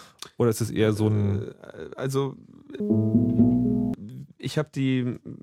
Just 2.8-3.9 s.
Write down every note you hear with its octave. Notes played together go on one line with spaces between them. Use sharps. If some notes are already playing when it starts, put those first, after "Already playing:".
Already playing: G#3
A2
B1
B1
G#3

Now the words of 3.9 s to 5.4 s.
ich habe die,